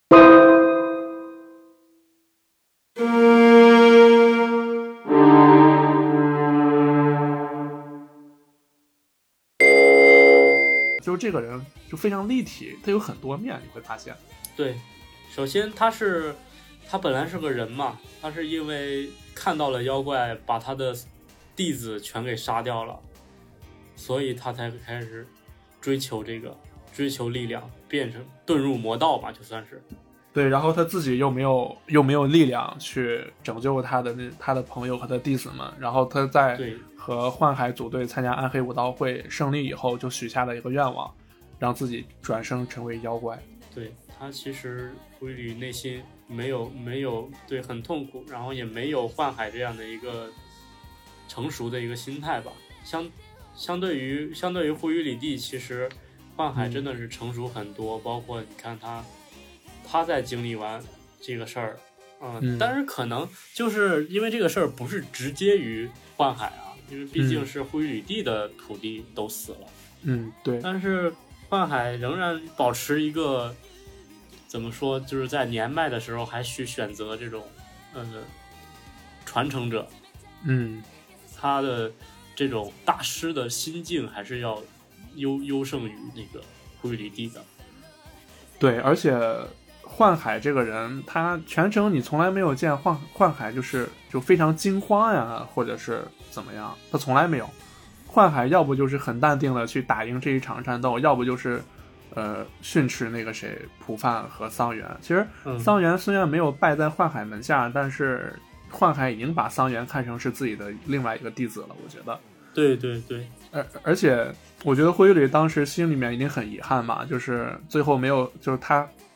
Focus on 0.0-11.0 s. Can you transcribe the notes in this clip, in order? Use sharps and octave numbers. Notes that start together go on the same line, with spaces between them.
E4 C5 C6 D#6
A#3 A#4
D3 D#4 G4
D3
C#2 C7